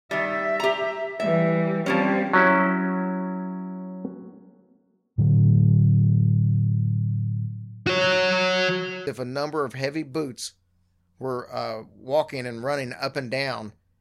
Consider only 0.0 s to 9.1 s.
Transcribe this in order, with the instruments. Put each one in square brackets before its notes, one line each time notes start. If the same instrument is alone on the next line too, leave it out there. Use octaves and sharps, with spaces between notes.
[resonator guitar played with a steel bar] D#3 G3 [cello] E5
[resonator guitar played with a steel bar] G4 A#5
[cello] E3 G3 [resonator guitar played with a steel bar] E5
[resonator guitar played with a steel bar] F3 A#3 C#4 [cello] G3 C4
[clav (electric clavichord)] F#3 C#4 E4
[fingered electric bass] A2 D3 F#3
[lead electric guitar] F#4 C#5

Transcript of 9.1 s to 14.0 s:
if a number of heavy boots were uh, walking and running up and down